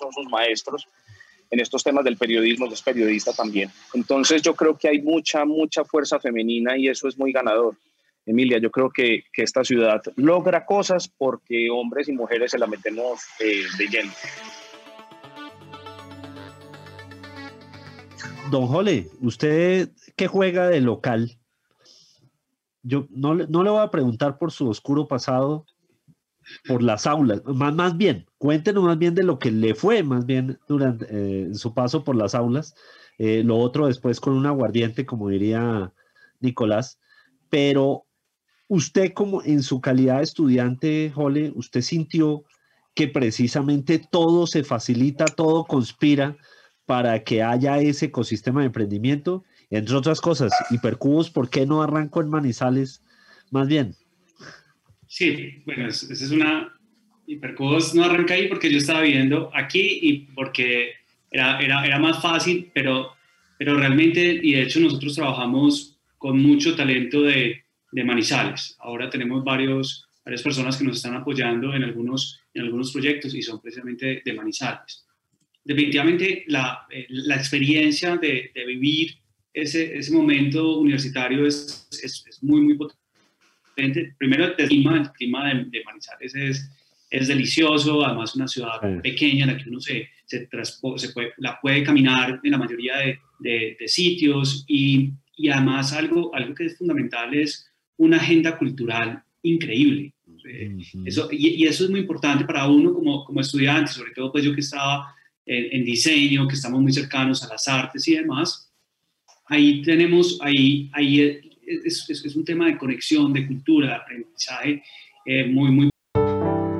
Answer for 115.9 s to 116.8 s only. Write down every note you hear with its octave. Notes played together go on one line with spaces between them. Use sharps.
G2 A4
E3 G3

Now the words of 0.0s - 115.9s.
son sus maestros en estos temas del periodismo, es periodista también. Entonces yo creo que hay mucha, mucha fuerza femenina y eso es muy ganador. Emilia, yo creo que, esta ciudad logra cosas porque hombres y mujeres se la metemos eh, de lleno. Don Jole, usted qué juega de local, yo no, no le voy a preguntar por su oscuro pasado, por las aulas, más, más bien, cuéntenos más bien de lo que le fue más bien durante eh, su paso por las aulas, eh, lo otro después con un aguardiente, como diría Nicolás, pero usted como en su calidad de estudiante, Jole, usted sintió que precisamente todo se facilita, todo conspira para que haya ese ecosistema de emprendimiento entre otras cosas, hipercubos, ¿por qué no arranco en Manizales más bien? Sí, bueno, esa es una... Hipercubos no arranca ahí porque yo estaba viviendo aquí y porque era, era, era más fácil, pero, pero realmente, y de hecho nosotros trabajamos con mucho talento de, de Manizales. Ahora tenemos varios, varias personas que nos están apoyando en algunos, en algunos proyectos y son precisamente de Manizales. Definitivamente la, eh, la experiencia de, de vivir ese, ese momento universitario es, es, muy, muy potente. Primero, el clima, el clima de, de Manizales es, es delicioso, además una ciudad pequeña en la que uno se, se, se puede, la puede caminar en la mayoría de, de, sitios y, y, además algo, algo que es fundamental es una agenda cultural increíble. eso, y, y, eso es muy importante para uno como, como estudiante, sobre todo pues yo que estaba en, en diseño, que estamos muy cercanos a las artes y demás, ahí tenemos, ahí, ahí es, es, un tema de conexión, de cultura, de aprendizaje eh, muy, muy